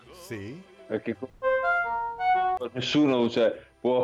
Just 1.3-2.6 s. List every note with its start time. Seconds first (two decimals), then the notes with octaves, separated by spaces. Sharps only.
1.43 C5
1.64 F5
1.85 A#4
2.19 F#5
2.35 F#4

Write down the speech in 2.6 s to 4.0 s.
nessuno cioè, può